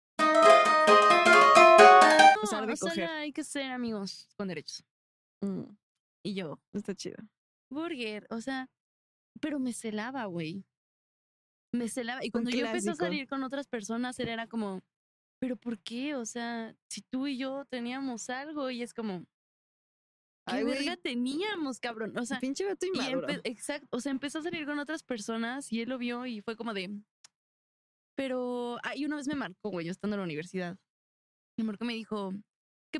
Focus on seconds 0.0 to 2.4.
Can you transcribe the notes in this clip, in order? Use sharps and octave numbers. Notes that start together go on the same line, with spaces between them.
D#4 D#5
E5
G#4 C5 D#5
F4 F5
D#4 D#5
G#4 C5 D#5
D#5
F4 E5
F4 F5
G#4 C#5
D#5
F4 E5
F#4 G#4 C#5 F#5
D#4 A5
G#5
G5